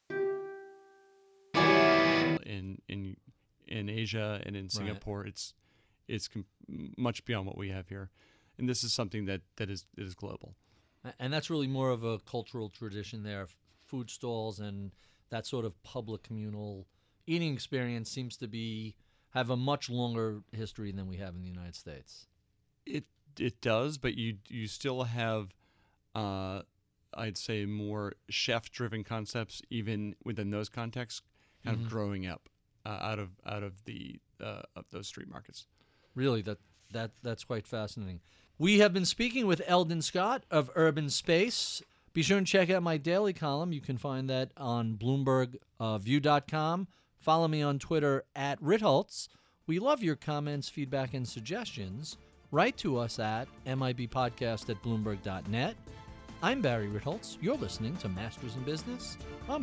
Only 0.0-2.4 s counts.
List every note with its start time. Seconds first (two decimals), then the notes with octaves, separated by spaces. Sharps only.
0.10 G4
1.55 D#3 E3 F#3 G3 B3 C#5 D5 G#5